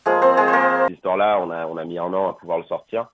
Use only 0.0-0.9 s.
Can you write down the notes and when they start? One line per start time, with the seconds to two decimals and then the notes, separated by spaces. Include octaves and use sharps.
0.06 F3 G#3 A#3 F4 G#4
0.22 C4 C5
0.37 G#3 G#4
0.48 C5
0.53 A#3 A#4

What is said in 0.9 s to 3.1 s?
histoires-là, on a on a mis un an à pouvoir le sortir.